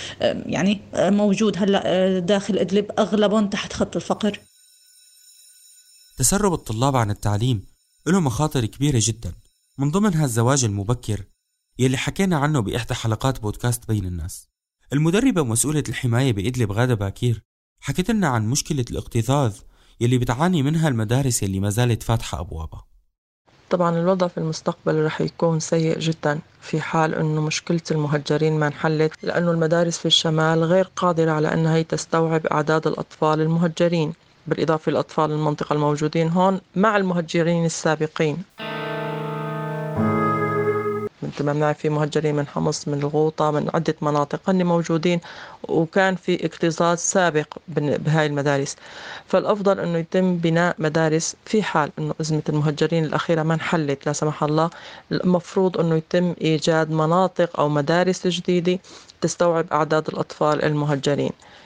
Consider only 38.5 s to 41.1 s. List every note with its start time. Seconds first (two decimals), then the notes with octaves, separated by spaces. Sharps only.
38.59 D#3 A3
39.96 A2 G#4